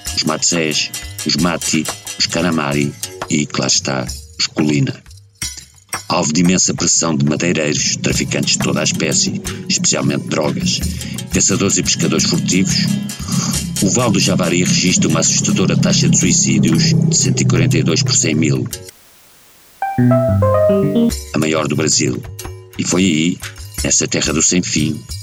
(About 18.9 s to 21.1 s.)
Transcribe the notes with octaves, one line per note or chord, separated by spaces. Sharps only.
G5
B2
E5
G2
C5
D#5
G3
D3
A#3